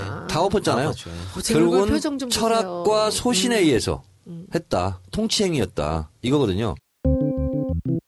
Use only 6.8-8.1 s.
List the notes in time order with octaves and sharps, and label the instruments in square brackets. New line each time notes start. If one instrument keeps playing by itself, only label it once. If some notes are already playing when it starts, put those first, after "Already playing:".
[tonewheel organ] D2 C4
D3
D2
D3
E2
C3 E3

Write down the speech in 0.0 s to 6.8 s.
다 엎었잖아요. 다. 어제 얼굴 결국은 철학과 보세요. 음. 소신에 의해서 했다. 통치행위였다. 이거거든요.